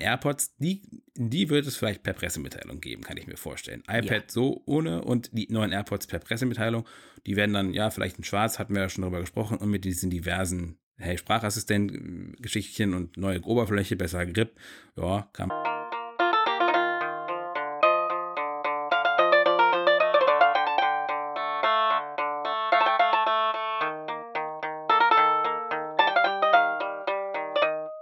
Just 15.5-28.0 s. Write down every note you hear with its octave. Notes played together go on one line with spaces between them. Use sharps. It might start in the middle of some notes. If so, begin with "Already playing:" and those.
Already playing: D#3 F4
A#3
A#3
A#3 F4
A4
A#3 G4
F4
D#4
D#3 F4
D#3
F3
D3
F3 D#5
F3
D3
D3
D3 F5
F5
F3 D#5
D5
F3 D5
A#4
F3 C5
D5
A3 D#5
D5
C5
D3 D5
F5
D3 G5
A5
D3 G5
D3
A3
A3 F5
D3
D3
A3
A3 F5
A5
G5
A3 F5
A5
A3
A3
D#3
A#3
D#3
D#3
A#3 A4
A#4
A4
D#3
A#3
D#3
G3 A5
G5
F5
G3 G5
D#5
D#3 F5
G3
G3
D#3
D5
D#3 D#5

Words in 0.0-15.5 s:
AirPods, die, die wird es vielleicht per Pressemitteilung geben, kann ich mir vorstellen. iPad ja. so ohne und die neuen AirPods per Pressemitteilung. Die werden dann, ja, vielleicht in schwarz, hatten wir ja schon darüber gesprochen, und mit diesen diversen, hey, Sprachassistent-Geschichtchen und neue Oberfläche, besser Grip. Ja, kann